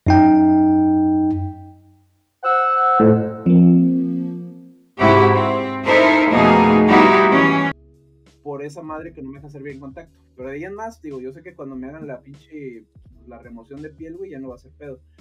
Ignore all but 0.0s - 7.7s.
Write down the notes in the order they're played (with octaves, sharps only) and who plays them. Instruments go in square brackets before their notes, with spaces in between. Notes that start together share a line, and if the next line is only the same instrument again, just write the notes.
[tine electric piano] F#2 D#4 G5
[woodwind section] C5 F#5 E6
[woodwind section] F2 [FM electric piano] A2
[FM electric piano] F3 A#3 [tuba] C4
[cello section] G#2 C3 E4 F#4 G4
C4
D#4 E4 A4 A#4 C5 E5
F2 B2 A3 A#3 D#4 G#4
G3 B3 D#4 E4 F#4 G4
E3 C#4